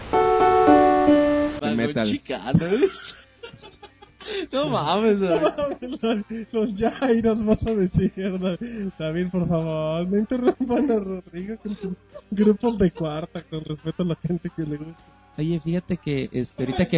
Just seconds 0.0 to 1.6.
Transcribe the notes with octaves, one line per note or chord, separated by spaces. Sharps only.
F#4 A4
F#4 A4
D4 F#4
D4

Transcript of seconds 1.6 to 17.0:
Vagón metal. No mames, güey. Los Jairos vas a decir, ¿no? David, por favor, no interrumpan a Rodrigo con tus grupos de cuarta, con respeto a la gente que le gusta. Oye, fíjate que este, ahorita que...